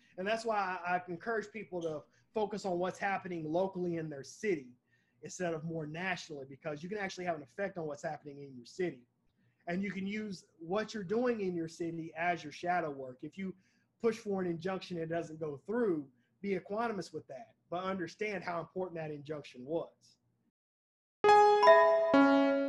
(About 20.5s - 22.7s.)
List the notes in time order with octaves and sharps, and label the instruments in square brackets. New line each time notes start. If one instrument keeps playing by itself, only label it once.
[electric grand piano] G#4 G#5
[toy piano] E5 B5
[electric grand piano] C#4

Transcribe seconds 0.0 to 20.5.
And that's why I, I encourage people to focus on what's happening locally in their city instead of more nationally because you can actually have an effect on what's happening in your city. And you can use what you're doing in your city as your shadow work. If you push for an injunction and it doesn't go through, be equanimous with that, but understand how important that injunction was.